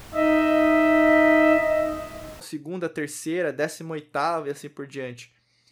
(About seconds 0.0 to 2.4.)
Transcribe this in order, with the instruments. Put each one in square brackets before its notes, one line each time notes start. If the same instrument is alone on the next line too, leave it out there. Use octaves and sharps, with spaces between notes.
[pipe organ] D#4 D#5 E5